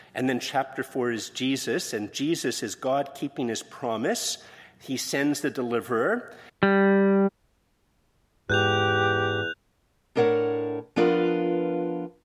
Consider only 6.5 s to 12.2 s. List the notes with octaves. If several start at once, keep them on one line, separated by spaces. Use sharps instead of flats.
G3
E2 G#2 G4 F#6 G6 F7
A2 D4 A#4 C#5 F#5
F3 B3 D4 F4 A#4 B4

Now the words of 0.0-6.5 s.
And then chapter 4 is Jesus, and Jesus is God keeping his promise. He sends the deliverer.